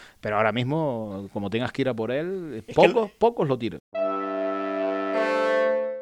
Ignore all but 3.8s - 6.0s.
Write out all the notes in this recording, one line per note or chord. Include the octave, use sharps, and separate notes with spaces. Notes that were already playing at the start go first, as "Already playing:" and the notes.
G2 E5
A3 C5